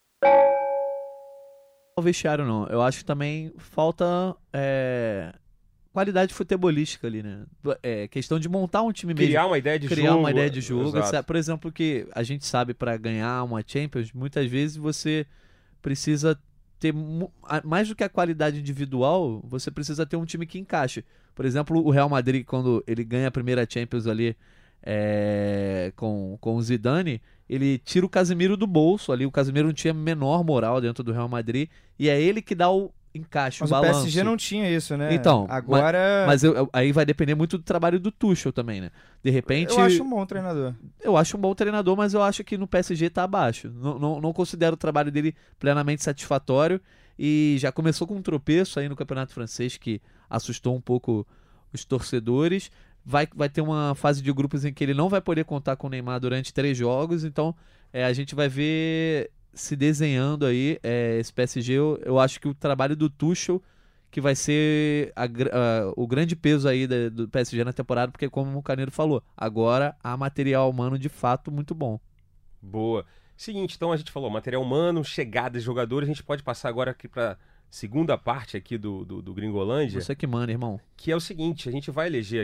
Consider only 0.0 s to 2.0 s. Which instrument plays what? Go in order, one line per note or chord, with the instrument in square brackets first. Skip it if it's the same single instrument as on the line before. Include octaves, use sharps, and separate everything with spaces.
[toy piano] C#5 G#5 A5